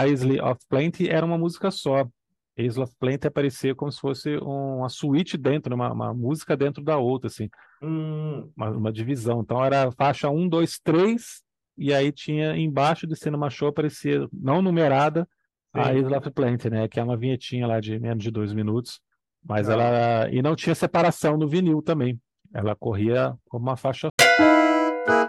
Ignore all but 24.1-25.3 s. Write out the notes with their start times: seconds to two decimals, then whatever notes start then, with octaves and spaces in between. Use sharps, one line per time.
24.19 B4 F5 F#5
24.39 D#4 E4 D#5
25.08 A#3 E4 G#4 F#6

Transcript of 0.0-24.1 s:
Isle of Plenty era uma música só. Isle of Plenty aparecia como se fosse uma suíte dentro, uma, uma música dentro da outra, assim, hum, uma, uma divisão. Então era faixa 1, 2, 3, e aí tinha embaixo de Cinema Show aparecia, não numerada, a sim. Isle of Plenty, né? Que é uma vinhetinha lá de menos de dois minutos. Mas Ah. ela. E não tinha separação no vinil também. Ela corria como uma faixa